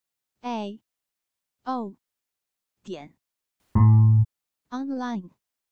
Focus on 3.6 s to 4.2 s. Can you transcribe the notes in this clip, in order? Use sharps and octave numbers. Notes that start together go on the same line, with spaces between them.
A2